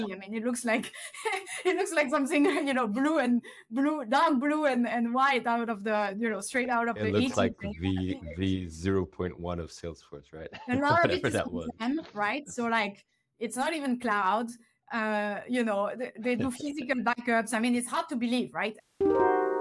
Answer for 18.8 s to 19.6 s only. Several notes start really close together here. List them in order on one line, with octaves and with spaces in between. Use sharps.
G4 D#4 A#4 C5 F#4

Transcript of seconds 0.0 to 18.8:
I mean, it looks like it looks like something you know, blue and blue, dark blue and, and white out of the you know, straight out of it the. It looks like V V zero point one of Salesforce, right? A lot of it is that was. right? So like, it's not even cloud uh, you know, they, they do physical backups. I mean, it's hard to believe, right?